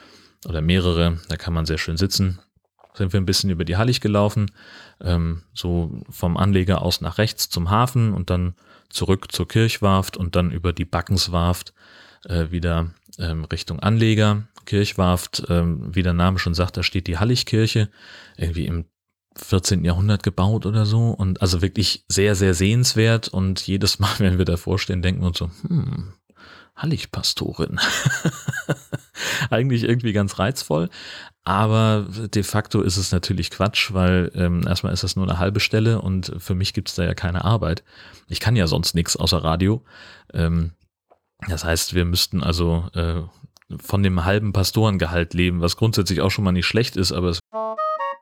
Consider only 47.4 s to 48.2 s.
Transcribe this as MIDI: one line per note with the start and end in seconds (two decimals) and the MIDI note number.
47.54 47.73 57
47.78 47.96 75
47.99 48.12 73
47.99 48.12 82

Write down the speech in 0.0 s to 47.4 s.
oder mehrere, da kann man sehr schön sitzen. Sind wir ein bisschen über die Hallig gelaufen, ähm, so vom Anleger aus nach rechts zum Hafen und dann zurück zur Kirchwarft und dann über die Backenswarft äh, wieder ähm, Richtung Anleger. Kirchwarft, ähm, wie der Name schon sagt, da steht die Halligkirche, irgendwie im 14. Jahrhundert gebaut oder so und also wirklich sehr, sehr sehenswert und jedes Mal, wenn wir davor stehen, denken wir uns so, hm, Halligpastorin. Eigentlich irgendwie ganz reizvoll, aber de facto ist es natürlich Quatsch, weil ähm, erstmal ist das nur eine halbe Stelle und für mich gibt es da ja keine Arbeit. Ich kann ja sonst nichts außer Radio. Ähm, das heißt, wir müssten also äh, von dem halben Pastorengehalt leben, was grundsätzlich auch schon mal nicht schlecht ist, aber es